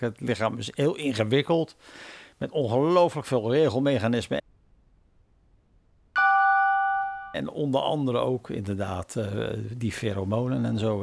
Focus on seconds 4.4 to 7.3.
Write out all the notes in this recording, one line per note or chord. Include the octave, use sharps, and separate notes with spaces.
G5 D6 F#6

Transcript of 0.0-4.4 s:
Het lichaam is heel ingewikkeld. Met ongelooflijk veel regelmechanismen.